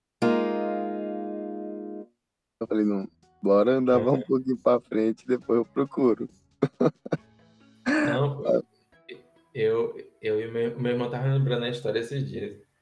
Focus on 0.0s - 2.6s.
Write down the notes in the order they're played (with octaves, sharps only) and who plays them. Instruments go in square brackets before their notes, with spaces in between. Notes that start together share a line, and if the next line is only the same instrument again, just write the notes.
[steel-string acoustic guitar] G#3 A#3 D#4 F4